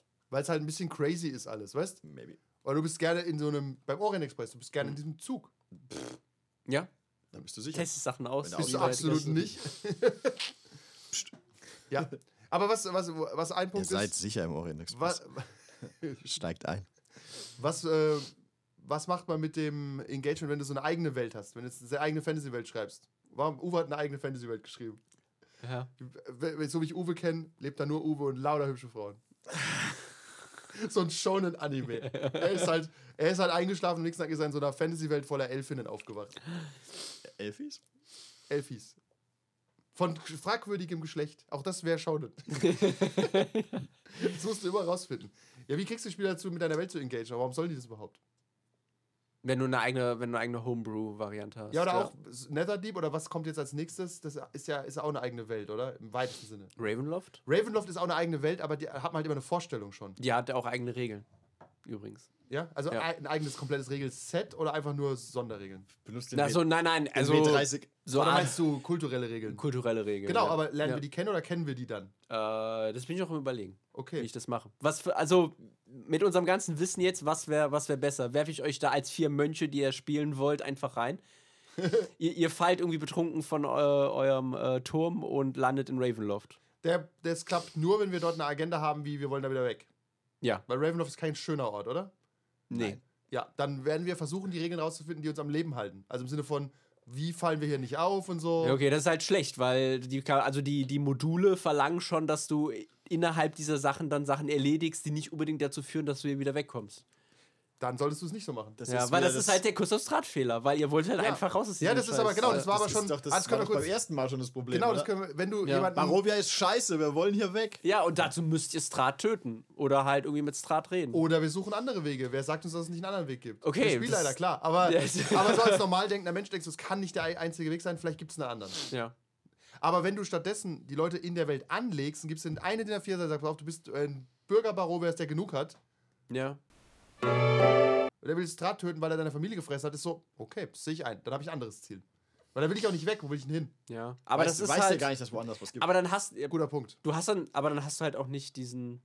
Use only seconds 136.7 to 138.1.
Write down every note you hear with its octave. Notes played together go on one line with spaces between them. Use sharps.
B2 G#4 A4 D5
C4 G4 E5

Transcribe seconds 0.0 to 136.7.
Weil es halt ein bisschen crazy ist alles, weißt Maybe. Weil du bist gerne in so einem, beim Orient Express, du bist gerne in diesem Zug. Ja, Dann bist du sicher. teste Sachen aus. Bist du absolut nicht. ja. Aber was, was, was ein Ihr Punkt seid ist, sicher im Orient Express. was, Steigt ein. was, äh, was macht man mit dem Engagement, wenn du so eine eigene Welt hast, wenn du jetzt eine eigene Fantasy-Welt schreibst? Warum? Uwe hat eine eigene Fantasy-Welt geschrieben. Ja. So wie ich Uwe kenne, lebt da nur Uwe und lauter hübsche Frauen. so ein Shonen-Anime. Er ist halt, er ist halt eingeschlafen und nächsten Tag ist er in so einer Fantasy-Welt voller Elfinnen aufgewacht. Elfis? Elfis. Von fragwürdigem Geschlecht. Auch das wäre Shonen. das musst du immer rausfinden. Ja, wie kriegst du Spieler dazu, mit deiner Welt zu engagieren? Warum sollen die das überhaupt? Wenn du eine eigene, wenn du eine eigene Homebrew-Variante hast. Ja, oder auch Netherdeep oder was kommt jetzt als nächstes? Das ist ja, ist ja auch eine eigene Welt, oder? Im weitesten Sinne. Ravenloft? Ravenloft ist auch eine eigene Welt, aber die hat man halt immer eine Vorstellung schon. Die hat auch eigene Regeln. Übrigens. Ja? Also Ja. ein eigenes komplettes Regelset oder einfach nur Sonderregeln? Benutzt den Na, so, nein, nein, also. W30. So oder meinst du kulturelle Regeln? kulturelle Regeln. Genau, ja. aber lernen ja. wir die kennen oder kennen wir die dann? Äh, das bin ich auch im Überlegen. Okay. Wie ich das mache. Was für, also, mit unserem ganzen Wissen jetzt, was wäre was wär besser? Werfe ich euch da als vier Mönche, die ihr spielen wollt, einfach rein? ihr, ihr fallt irgendwie betrunken von äh, eurem äh, Turm und landet in Ravenloft. Der, das klappt nur, wenn wir dort eine Agenda haben, wie wir wollen da wieder weg. Ja. Weil Ravenloft ist kein schöner Ort, oder? Nee. Ja, dann werden wir versuchen, die Regeln rauszufinden, die uns am Leben halten. Also im Sinne von, wie fallen wir hier nicht auf und so. Ja, Okay, das ist halt schlecht, weil die, also die, die Module verlangen schon, dass du innerhalb dieser Sachen dann Sachen erledigst, die nicht unbedingt dazu führen, dass du hier wieder wegkommst. Dann solltest du es nicht so machen. Das Ja, ist weil wieder das, ist halt der Kuss Drahtfehler, weil ihr wollt halt Ja. einfach raus aus Ja, das ist aber genau, das war aber das schon. Ist doch, das Ah, das war doch kurz, beim ersten Mal schon das Problem. genau, das können wir, wenn du Ja. jemanden. Barovia ist scheiße, wir wollen hier weg. Ja, und dazu müsst ihr Strat töten. Oder halt irgendwie mit Strat reden. Oder wir suchen andere Wege. Wer sagt uns, dass es nicht einen anderen Weg gibt? Okay, Der das- Spielleiter, klar. Aber, aber so als normal denkender Mensch denkst du, es kann nicht der einzige Weg sein, vielleicht gibt es einen anderen. Ja. Aber wenn du stattdessen die Leute in der Welt anlegst, dann gibt es den einen, der vier sagt, pass auf, du bist ein Bürgerbarover, der genug hat. Ja.